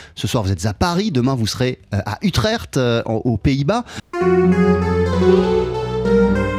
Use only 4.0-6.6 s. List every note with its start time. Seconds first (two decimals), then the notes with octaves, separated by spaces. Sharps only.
4.13 F4
4.21 F2 F#4
4.44 F#3
4.52 G#4
4.67 F2
4.82 A4
4.90 F2
5.06 C5
5.13 F#3 B4
5.21 F#4
5.29 G4
5.36 B1 G#4
5.43 A4
5.59 B1
5.74 A4
5.82 B1
6.05 G3 A#4
6.28 G2
6.35 C5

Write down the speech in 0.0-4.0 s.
Ce soir, vous êtes à Paris, demain, vous serez à Utrecht, aux Pays-Bas.